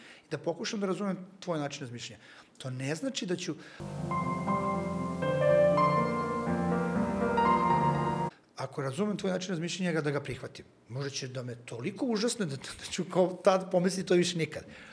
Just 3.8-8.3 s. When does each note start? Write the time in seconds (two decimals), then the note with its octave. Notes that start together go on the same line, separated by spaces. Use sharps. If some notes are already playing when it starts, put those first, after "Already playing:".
Already playing: G1
3.97 F2
4.11 C6
4.23 C3
4.47 G3 C6
4.73 F2
4.97 C3
5.21 D3 C5
5.41 D5
5.47 F2
5.72 D3
5.77 C6
5.96 A#3
6.21 A#3
6.46 F2
6.71 A#3
6.95 C2
7.21 A#3
7.37 A#5
7.45 F3 C6
7.70 D2 A#5
7.95 F3 A#5